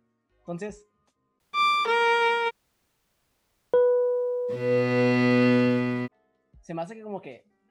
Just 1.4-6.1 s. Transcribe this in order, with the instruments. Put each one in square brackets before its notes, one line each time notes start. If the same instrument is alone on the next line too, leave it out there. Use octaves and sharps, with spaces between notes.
[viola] D6
A#4
[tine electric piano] B4
[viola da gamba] B2 B3